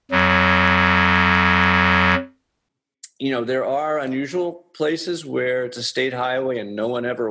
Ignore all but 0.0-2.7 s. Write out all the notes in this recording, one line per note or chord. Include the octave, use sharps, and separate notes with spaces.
F2 F#3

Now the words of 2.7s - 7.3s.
you know there are unusual places where it's a state highway and no one ever